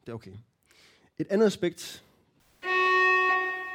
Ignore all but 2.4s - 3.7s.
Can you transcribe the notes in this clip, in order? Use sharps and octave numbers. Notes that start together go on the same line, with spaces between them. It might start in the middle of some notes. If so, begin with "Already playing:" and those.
F#4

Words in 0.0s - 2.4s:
Det er okay. Et andet aspekt,